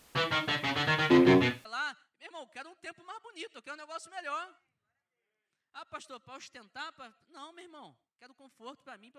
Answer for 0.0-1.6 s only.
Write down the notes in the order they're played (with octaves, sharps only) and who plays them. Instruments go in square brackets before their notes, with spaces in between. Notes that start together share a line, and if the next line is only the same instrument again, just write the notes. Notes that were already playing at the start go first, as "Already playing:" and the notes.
[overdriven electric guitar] E3
D#3
D3
C#3
D3
D#3
D#3
[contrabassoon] F2 [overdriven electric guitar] D3
[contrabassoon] F#2 [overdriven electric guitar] C3
[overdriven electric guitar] B2